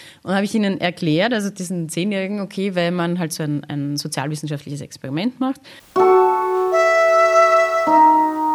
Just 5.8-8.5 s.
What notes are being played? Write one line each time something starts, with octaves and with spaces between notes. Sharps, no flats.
F#4 A4
E5
D#4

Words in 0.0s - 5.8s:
Und habe ich ihnen erklärt, also diesen Zehnjährigen, okay, weil man halt so ein, ein sozialwissenschaftliches Experiment macht